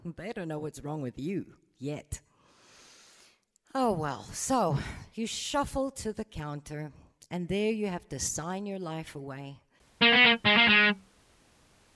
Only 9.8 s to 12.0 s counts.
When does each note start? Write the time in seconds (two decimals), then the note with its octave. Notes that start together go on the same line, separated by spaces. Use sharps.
10.02 A#3
10.13 B3
10.25 A#3
10.46 G#3
10.58 A#3
10.69 G#3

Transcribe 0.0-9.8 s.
They don't know what's wrong with you yet. Oh, well, so you shuffle to the counter, and there you have to sign your life away,